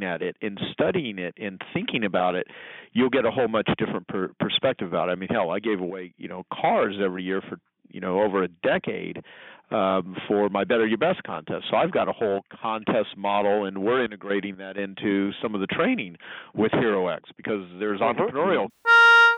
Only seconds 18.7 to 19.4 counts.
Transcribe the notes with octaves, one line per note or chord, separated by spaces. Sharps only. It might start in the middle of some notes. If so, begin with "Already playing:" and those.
A#4